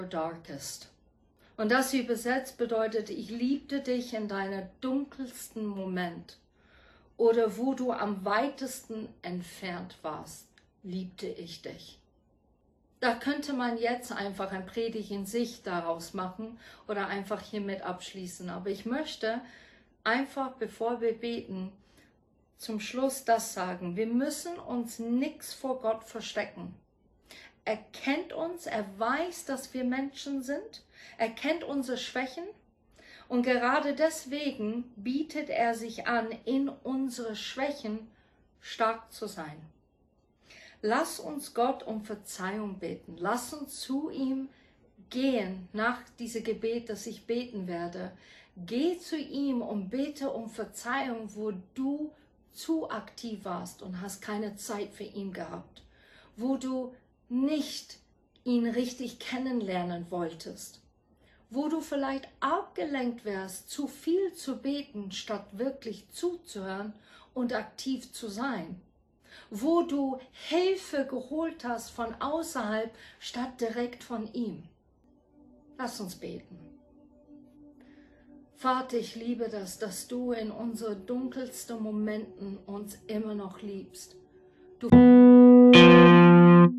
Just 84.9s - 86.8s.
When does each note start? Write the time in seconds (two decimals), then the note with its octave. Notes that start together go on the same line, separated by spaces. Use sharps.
84.92 B3
85.75 F3